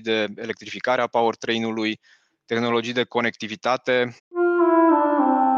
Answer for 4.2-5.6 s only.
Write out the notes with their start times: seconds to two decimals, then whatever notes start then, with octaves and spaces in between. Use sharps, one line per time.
4.34 F4
4.63 E4
4.91 D4
5.21 C4